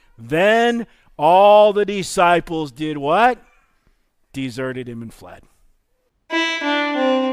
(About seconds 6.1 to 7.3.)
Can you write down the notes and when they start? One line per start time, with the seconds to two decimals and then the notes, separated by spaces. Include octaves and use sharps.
6.31 E4
6.63 D4
6.96 C4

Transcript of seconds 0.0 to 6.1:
Then all the disciples did what? Deserted him and fled.